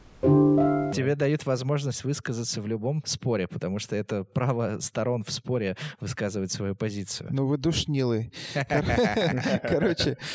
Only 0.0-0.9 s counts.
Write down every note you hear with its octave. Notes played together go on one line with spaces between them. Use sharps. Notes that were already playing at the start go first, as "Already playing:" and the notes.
D3 D4 E4 G4 C5
E5 F5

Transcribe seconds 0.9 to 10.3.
Тебе дают возможность высказаться в любом споре, потому что это право сторон в споре высказывать свою позицию. Ну вы душнилы. Короче,